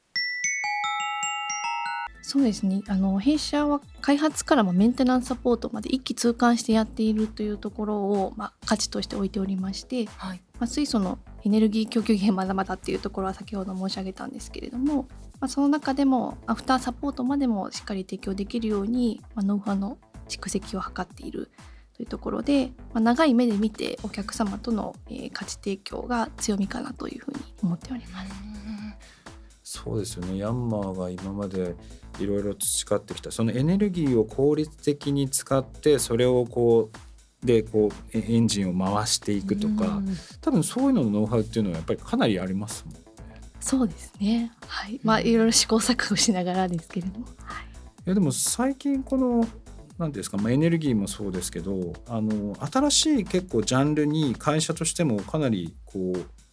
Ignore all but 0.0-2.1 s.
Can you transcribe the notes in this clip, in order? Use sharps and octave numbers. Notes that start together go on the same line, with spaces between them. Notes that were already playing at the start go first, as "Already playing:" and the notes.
B6
C#7
G#5
E6
F7
F7
C7
A#5
F#6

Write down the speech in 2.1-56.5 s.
そうですね。あの弊社は開発からもメンテナンスサポートまで一気通貫してやっているというところを、まあ、価値として置いておりまして、はい、まあ、水素のエネルギー供給源まだまだっていうところは先ほど申し上げたんですけれども、まあ、その中でもアフターサポートまでもしっかり提供できるように、まあ、ノウハウの蓄積を図っているというところで、まあ、長い目で見てお客様との、えー、価値提供が強みかなというふうに思っております。そうですよねヤンマーが今までいろいろ培ってきたそのエネルギーを効率的に使ってそれをこうでこうエンジンを回していくとか、多分そういうののノウハウっていうのはやっぱりかなりありますもんね。そうですね。はい。まあいろいろ試行錯誤しながらですけれども。はい、いやでも最近この何ですか、まあ、エネルギーもそうですけどあの新しい結構ジャンルに会社としてもかなりこう